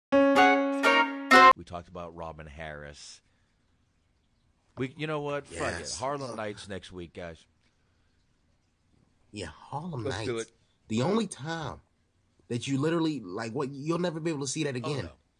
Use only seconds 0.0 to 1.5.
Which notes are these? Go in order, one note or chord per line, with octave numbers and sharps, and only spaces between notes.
C#4
C#4 G#4 C#5 F#5
A#3 D#4 A#4 C#5
C4 F#4 C5